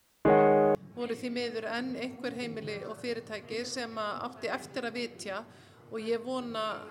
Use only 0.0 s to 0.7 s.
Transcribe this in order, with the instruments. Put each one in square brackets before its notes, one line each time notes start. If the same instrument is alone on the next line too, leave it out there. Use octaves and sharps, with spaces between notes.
[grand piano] D#3 G#3 [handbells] G#4 C#5 F#5